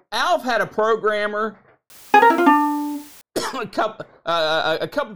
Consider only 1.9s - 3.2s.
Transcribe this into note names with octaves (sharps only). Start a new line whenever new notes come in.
G#4
A#4
E4
F4
D4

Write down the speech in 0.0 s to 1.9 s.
Alf had a programmer,